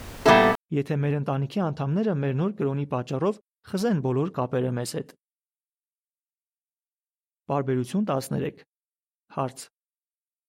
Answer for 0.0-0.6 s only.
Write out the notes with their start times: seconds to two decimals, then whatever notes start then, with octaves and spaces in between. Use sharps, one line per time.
0.26 A#2 G3 B3 E4 A4